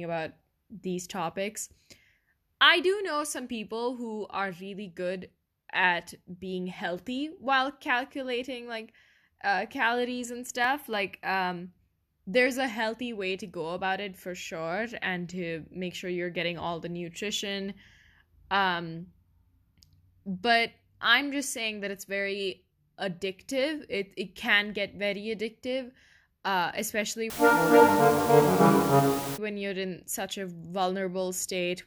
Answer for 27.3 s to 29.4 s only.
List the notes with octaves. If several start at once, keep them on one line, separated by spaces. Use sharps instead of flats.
A#3 D4 A#4
E3
A#3 D4 A#4
G2
D3 A#3
G2
D3 A#3
F#2
C#3 E3 G3
F#2
C#3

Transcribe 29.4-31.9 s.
when you're in such a vulnerable state,